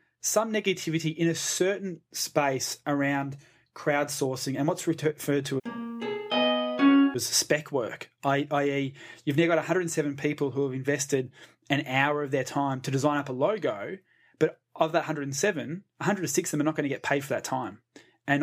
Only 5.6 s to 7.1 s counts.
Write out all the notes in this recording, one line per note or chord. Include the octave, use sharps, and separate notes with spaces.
A#3
G#4 A4
B3 D#5 G#5
C#4 F#4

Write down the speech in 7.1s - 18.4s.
as spec work, i.e., you've now got 107 people who have invested an hour of their time to design up a logo, but of that 107, 106 of them are not going to get paid for that time. And